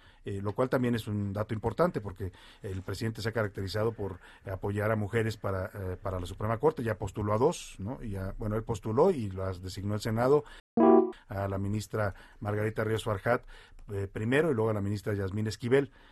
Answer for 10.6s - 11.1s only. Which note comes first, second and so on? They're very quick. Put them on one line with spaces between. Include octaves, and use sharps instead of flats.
A#3 E4 G4 F#4